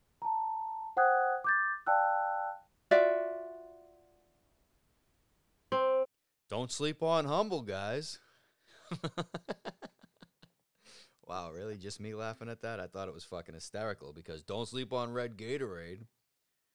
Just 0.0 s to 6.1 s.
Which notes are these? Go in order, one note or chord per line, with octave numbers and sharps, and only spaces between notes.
A5 A#5
C5 F#5 G5 D#6 F#6 G#6
D6 G6 A6
D5 F5 G5 A5 E6 F#6
F4 F#4 D5 E5
C4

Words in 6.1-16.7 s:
don't sleep on "Humble," guys. Wow, really? Just me laughing at that? I thought it was fucking hysterical because don't sleep on red Gatorade.